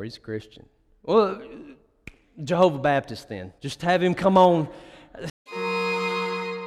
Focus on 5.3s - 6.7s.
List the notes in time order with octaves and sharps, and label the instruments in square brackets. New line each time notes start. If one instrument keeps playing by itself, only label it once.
[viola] F#3 [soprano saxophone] A#4 [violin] C6 D#6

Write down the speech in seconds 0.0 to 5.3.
He's a Christian. Well, Jehovah Baptist then. Just have him come on.